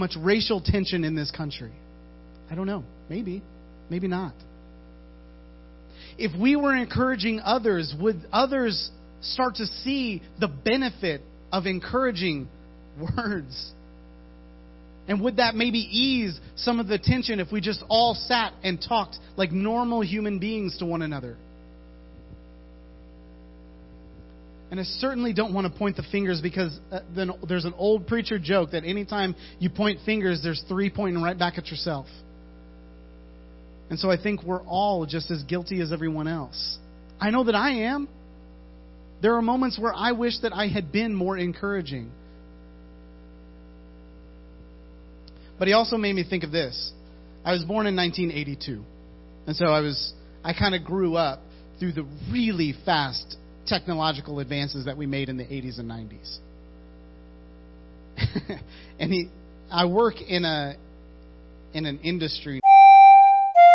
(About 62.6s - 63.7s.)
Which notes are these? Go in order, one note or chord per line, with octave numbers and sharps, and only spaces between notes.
G5
F5